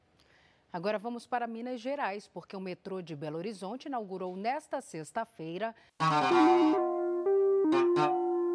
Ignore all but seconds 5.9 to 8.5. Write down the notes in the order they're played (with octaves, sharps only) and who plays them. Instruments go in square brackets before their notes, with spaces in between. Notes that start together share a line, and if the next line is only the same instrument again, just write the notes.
[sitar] D#3
D3
C3
[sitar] B2 [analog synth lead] F4
[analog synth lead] D#4
F4
D#4
G4
F4
G4
D#4
[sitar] C3 [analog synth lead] F4
[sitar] D3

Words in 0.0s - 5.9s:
Agora vamos para Minas Gerais, porque o metrô de Belo Horizonte inaugurou nesta sexta-feira